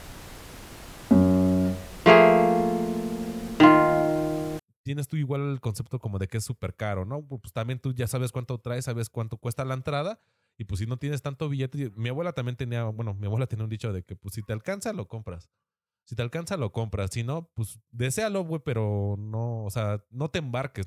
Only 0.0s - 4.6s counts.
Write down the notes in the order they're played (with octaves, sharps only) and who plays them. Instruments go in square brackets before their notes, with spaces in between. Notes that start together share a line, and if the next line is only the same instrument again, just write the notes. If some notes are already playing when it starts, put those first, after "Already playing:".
[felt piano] F#2
[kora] F3 A3 A#3 G#4
D#3 F4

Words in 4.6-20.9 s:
tienes tú igual el concepto como de que es súper caro, ¿no? Pues también tú ya sabes cuánto traes, sabes cuánto cuesta la entrada. Y pues si no tienes tanto billete, mi abuela también tenía, bueno, mi abuela tenía un dicho de que pues si te alcanza, lo compras. Si te alcanza, lo compras. Si no, pues deséalo, güey, pero no, o sea, no te embarques.